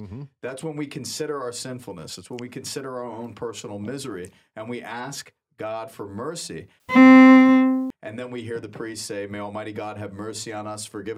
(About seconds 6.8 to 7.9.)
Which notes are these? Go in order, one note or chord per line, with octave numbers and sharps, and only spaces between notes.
C4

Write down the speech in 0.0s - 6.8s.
Mm-hmm. That's when we consider our sinfulness. It's when we consider our own personal misery and we ask God for mercy.